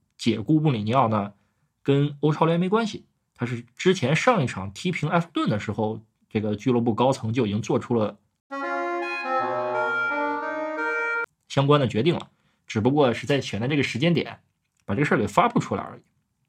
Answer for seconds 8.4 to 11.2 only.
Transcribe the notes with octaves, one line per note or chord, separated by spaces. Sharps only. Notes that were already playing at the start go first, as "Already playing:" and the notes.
C#4
F4
G#5
C4
B2
A#4
D4
D#4
A#4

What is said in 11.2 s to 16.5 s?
相关的决定了，只不过是在选在这个时间点把这个事儿给发布出来而已。